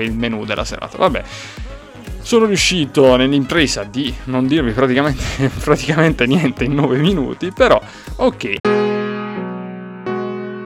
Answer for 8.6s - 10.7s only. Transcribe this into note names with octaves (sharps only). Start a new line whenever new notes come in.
B2 G#3 G#4
B2 F#3
B2 G#3 F#4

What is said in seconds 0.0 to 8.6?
è il menù della serata. Vabbè, sono riuscito nell'impresa di non dirvi praticamente, praticamente niente in 9 minuti, però ok,